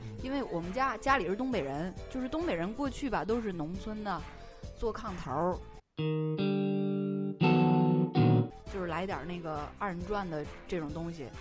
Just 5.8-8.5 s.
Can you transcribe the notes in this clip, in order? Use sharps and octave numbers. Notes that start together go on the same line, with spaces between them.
D#3
D3 G3
D#3 F3 F#3 B3 F#4 A4
A#2 D3 D#3 F#3 B3 F#4